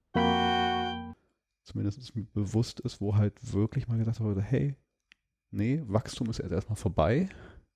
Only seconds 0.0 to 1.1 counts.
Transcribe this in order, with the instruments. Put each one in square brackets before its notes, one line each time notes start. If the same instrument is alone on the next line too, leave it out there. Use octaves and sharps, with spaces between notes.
[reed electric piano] F2 A#3 B5 [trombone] F#4 [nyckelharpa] G5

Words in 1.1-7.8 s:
zumindest mir bewusst ist, wo halt wirklich mal gesagt wurde, hey, nee, Wachstum ist jetzt erstmal vorbei.